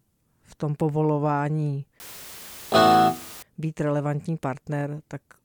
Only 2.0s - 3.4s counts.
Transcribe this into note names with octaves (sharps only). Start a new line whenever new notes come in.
A1 A2 E3 B3 F#4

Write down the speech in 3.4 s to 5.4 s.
být relevantní partner, tak